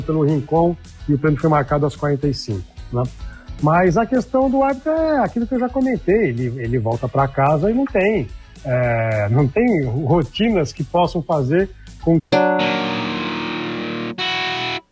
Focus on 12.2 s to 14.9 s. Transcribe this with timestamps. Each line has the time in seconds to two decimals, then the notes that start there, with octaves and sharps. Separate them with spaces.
12.32 F#3 D4
12.60 A#2 D#3
14.19 E4 F#4